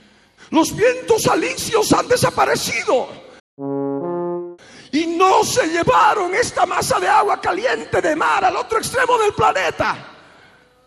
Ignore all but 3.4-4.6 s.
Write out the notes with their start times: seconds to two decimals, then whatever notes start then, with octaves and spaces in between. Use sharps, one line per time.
3.59 C#3
4.01 F3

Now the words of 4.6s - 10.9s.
y no se llevaron esta masa de agua caliente de mar al otro extremo del planeta.